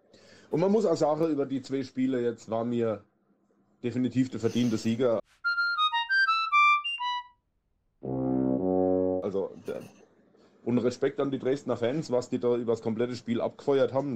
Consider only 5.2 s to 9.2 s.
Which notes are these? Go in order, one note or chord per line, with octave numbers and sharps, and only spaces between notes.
F6
F6
D#6
A#5
G6
E6
D6
F7
B5
C2
F#2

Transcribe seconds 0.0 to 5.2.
Und man muss auch sagen, über die zwei Spiele jetzt war mir definitiv der verdiente Sieger.